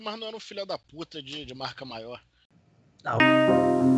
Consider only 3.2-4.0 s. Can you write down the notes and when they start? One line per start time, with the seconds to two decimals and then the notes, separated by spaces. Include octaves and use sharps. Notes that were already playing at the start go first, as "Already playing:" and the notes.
Already playing: C3 D#4
3.48 G3 C4 F4
3.81 C3